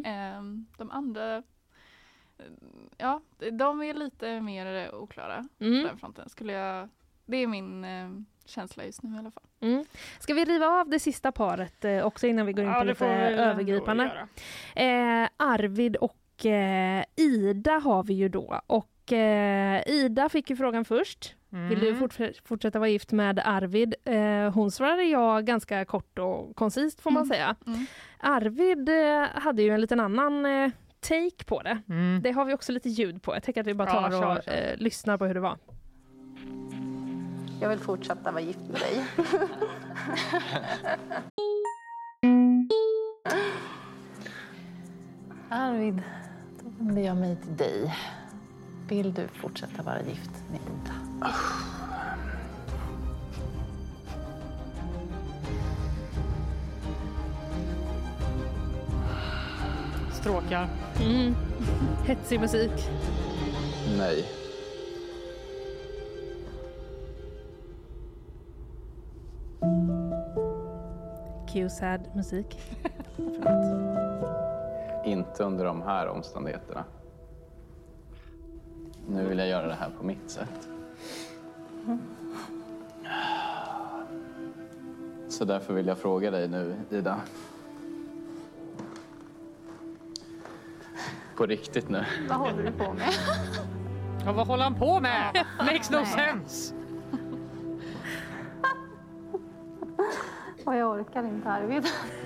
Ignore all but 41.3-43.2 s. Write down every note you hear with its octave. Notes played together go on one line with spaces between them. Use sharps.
G#4
A#5
B3
A4